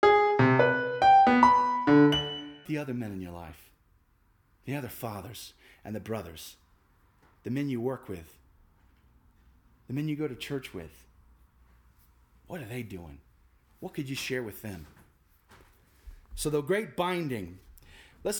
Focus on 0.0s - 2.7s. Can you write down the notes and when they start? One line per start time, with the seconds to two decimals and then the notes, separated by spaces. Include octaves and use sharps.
0.03 G#4
0.39 C3
0.59 B4
1.02 G5
1.27 B3
1.43 B5
1.87 D3
2.12 F#7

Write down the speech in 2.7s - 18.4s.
the other men in your life? The other fathers and the brothers, the men you work with, the men you go to church with. What are they doing? What could you share with them? So, the great binding. Let's